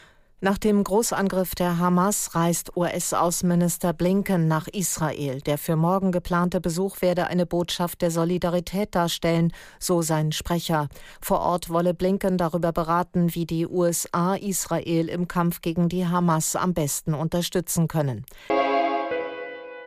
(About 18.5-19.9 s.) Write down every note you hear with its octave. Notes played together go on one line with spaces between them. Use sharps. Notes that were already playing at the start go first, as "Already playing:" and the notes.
Already playing: C#4 E4 G#4 C5 C#5 F5
B4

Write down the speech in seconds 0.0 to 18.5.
Nach dem Großangriff der Hamas reist US-Außenminister Blinken nach Israel. Der für morgen geplante Besuch werde eine Botschaft der Solidarität darstellen, so sein Sprecher. Vor Ort wolle Blinken darüber beraten, wie die USA Israel im Kampf gegen die Hamas am besten unterstützen können.